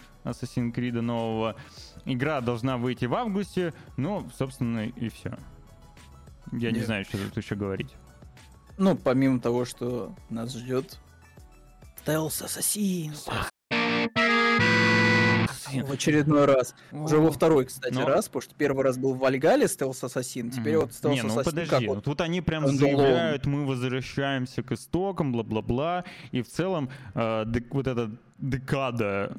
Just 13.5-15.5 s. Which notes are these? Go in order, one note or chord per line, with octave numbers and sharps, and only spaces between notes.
A#3 D4
A#3 E5
G#4
A2 F3 B4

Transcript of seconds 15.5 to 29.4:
В очередной раз. Уже во второй, кстати, Но... раз, потому что первый раз был в Вальгале Стелс Ассасин, теперь mm. вот Стелс Ассасин. Не, ну подожди, вот? тут они прям заявляют, мы возвращаемся к истокам, бла-бла-бла, и в целом э, вот эта декада